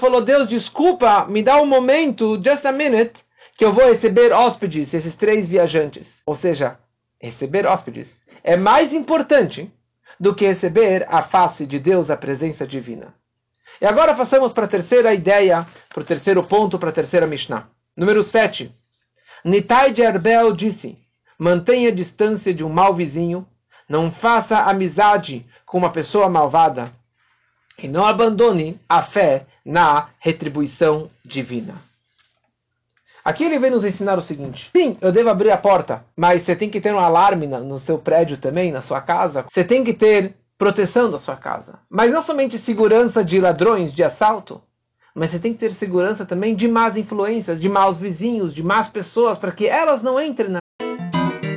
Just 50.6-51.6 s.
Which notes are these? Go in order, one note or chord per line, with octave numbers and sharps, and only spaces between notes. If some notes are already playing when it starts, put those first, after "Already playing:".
B3 E4 A4
F3
E2 F3 C4 D4 D#5 B5
F#4 A#4
D#3 G3 A#4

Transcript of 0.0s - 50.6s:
falou: Deus, desculpa, me dá um momento, just a minute, que eu vou receber hóspedes, esses três viajantes. Ou seja, receber hóspedes é mais importante do que receber a face de Deus, a presença divina. E agora passamos para a terceira ideia, para o terceiro ponto, para a terceira Mishnah. Número 7. Nitai de Arbel disse: mantenha a distância de um mau vizinho, não faça amizade com uma pessoa malvada, e não abandone a fé na retribuição divina. Aqui ele vem nos ensinar o seguinte: sim, eu devo abrir a porta, mas você tem que ter um alarme no seu prédio também, na sua casa. Você tem que ter proteção da sua casa. Mas não somente segurança de ladrões, de assalto, mas você tem que ter segurança também de más influências, de maus vizinhos, de más pessoas, para que elas não entrem na